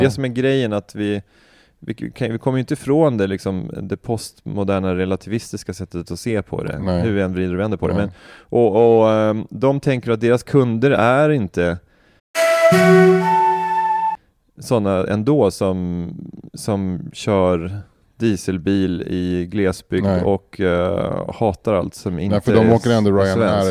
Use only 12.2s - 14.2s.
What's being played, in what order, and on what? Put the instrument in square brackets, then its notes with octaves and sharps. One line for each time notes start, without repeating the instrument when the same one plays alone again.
[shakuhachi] E5
[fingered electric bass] F3 [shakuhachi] F#4
[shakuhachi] A5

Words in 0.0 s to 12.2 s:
det som är grejen, att vi, vi, kan, vi kommer ju inte ifrån det, liksom, det postmoderna relativistiska sättet att se på det, Nej. hur vi än vrider och vänder på det. Ja. Men, och, och ehm, de tänker att deras kunder är inte